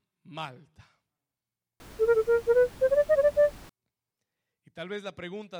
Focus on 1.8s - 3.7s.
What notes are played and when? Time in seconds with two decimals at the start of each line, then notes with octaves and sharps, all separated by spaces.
1.99 A4
2.07 A#4
2.15 A4
2.27 A#4
2.47 A#4
2.55 B4
2.81 C5
2.91 C#5
2.96 D5
3.09 D#5
3.17 C#5
3.23 D5
3.37 D5